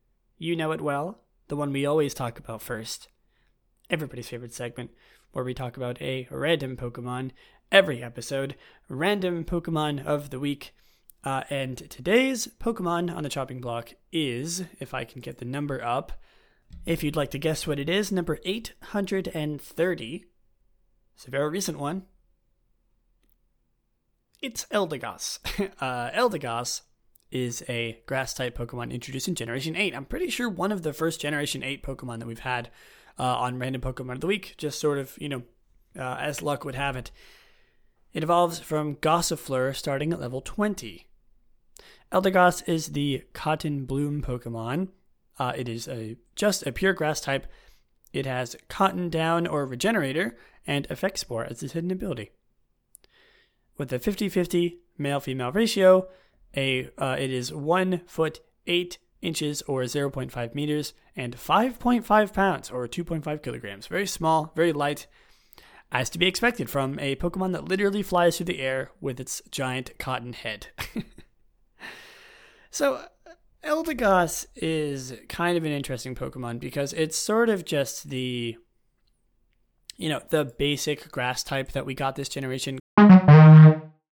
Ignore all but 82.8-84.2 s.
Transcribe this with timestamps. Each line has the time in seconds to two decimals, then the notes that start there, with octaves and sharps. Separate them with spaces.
82.97 G#3
83.09 F#3
83.28 D3
83.34 D#3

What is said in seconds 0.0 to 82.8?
You know it well, the one we always talk about first. Everybody's favorite segment, where we talk about a random Pokemon every episode, random Pokemon of the week. Uh, and today's Pokemon on the chopping block is, if I can get the number up, if you'd like to guess what it is, number 830. It's a very recent one it's Eldegoss. uh, Eldegoss is a grass type Pokemon introduced in Generation 8. I'm pretty sure one of the first Generation 8 Pokemon that we've had uh, on Random Pokemon of the Week, just sort of, you know, uh, as luck would have it. It evolves from Gossifleur starting at level 20. Eldegoss is the Cotton Bloom Pokemon. Uh, it is a just a pure grass type. It has Cotton Down or Regenerator and Effect Spore as its hidden ability with a 50-50 male-female ratio. A uh, it is one foot eight inches or 0.5 meters and 5.5 pounds or 2.5 kilograms. Very small, very light, as to be expected from a Pokemon that literally flies through the air with its giant cotton head. so, Eldegoss is kind of an interesting Pokemon because it's sort of just the you know, the basic grass type that we got this generation.